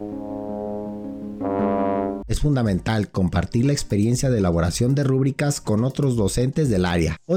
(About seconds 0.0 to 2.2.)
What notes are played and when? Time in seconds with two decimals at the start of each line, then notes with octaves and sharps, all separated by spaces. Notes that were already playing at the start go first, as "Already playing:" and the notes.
Already playing: G#2
0.12 C#4
0.30 C#4
0.49 G#3
0.67 G#3
0.86 G#3
1.04 C#4
1.22 G#3
1.41 G2 C#4
1.59 G#3
1.78 C#4
1.96 G#3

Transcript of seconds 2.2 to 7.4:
Es fundamental compartir la experiencia de elaboración de rúbricas con otros docentes del área o